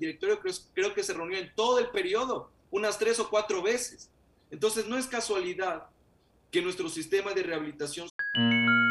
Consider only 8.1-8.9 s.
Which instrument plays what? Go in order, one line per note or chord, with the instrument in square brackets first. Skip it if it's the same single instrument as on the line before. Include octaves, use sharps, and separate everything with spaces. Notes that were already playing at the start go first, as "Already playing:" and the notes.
[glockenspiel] G#6
[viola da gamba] A#2 [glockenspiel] F#7
[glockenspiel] C#7
F6